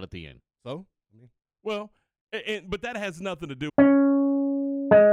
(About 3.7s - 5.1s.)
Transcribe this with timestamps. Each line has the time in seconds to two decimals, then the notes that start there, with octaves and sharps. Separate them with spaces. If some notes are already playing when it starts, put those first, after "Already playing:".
3.78 C#4
4.91 G#3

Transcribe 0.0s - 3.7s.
at the end. So, I mean, Well, a- and, but that has nothing to do